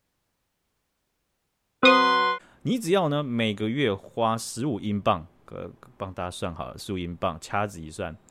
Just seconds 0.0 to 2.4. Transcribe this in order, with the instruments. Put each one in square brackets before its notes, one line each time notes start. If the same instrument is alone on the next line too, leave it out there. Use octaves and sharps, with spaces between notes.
[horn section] F#3 B4 C6 [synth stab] C4 D#6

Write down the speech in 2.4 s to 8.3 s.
你只要呢每个月花十五英镑，呃，帮大家算好了，十五英镑，掐指一算。